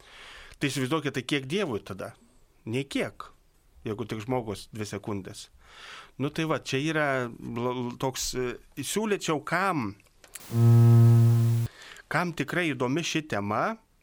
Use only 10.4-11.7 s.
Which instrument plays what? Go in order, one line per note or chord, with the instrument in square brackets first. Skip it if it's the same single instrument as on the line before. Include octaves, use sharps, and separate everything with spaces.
[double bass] A#2